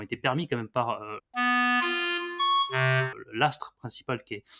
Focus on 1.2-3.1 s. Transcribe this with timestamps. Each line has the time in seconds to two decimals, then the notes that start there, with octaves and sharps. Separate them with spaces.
1.36 B3
1.81 F4
2.39 C#6
2.72 C3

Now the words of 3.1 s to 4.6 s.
l'astre principal qui est,